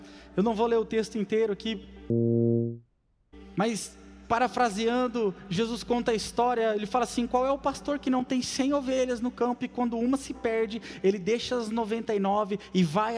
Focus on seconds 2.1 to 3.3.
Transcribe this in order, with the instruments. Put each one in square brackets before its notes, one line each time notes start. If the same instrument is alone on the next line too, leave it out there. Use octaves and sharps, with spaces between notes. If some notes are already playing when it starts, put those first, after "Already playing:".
Already playing: [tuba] A#2